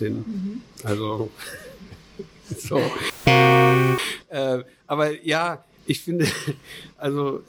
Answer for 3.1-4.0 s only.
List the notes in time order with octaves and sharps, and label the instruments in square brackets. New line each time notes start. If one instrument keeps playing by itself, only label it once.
[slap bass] C3 [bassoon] A#3 [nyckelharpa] F#4 G4